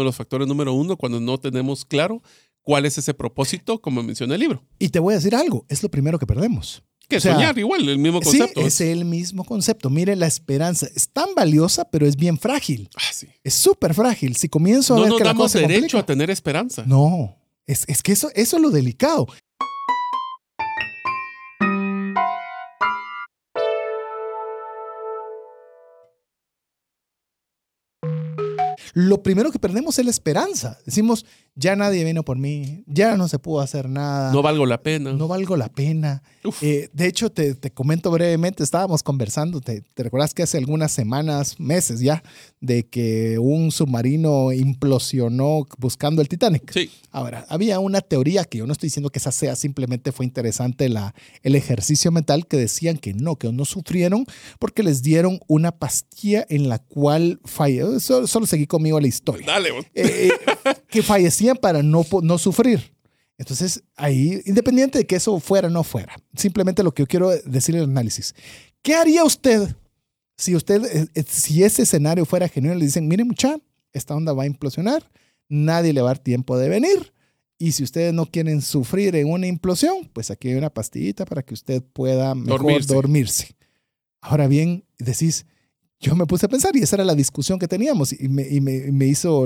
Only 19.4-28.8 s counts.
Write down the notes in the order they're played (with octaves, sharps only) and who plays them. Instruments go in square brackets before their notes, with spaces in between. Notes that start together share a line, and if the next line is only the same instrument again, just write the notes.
[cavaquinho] C#6
B5
C6
[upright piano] A5 D7
A#6 E7
C6 D7
G3 D#6 A#6 D#7
F5 F#5 B5 C6
B5 D6 E6 F6 C7
[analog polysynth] A4 [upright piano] B4 D5 E5
[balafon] D#3
G#4
F#5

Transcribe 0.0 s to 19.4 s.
los factores número uno cuando no tenemos claro cuál es ese propósito, como menciona el libro. Y te voy a decir algo, es lo primero que perdemos. Que O sea, soñar, igual, el mismo concepto. Sí, es el mismo concepto. Mire, la esperanza es tan valiosa, pero es bien frágil. Ah, sí. Es súper frágil. Si comienzo a No ver nos que la damos cosa se derecho complica- a tener esperanza. No, es, es que eso, eso es lo delicado.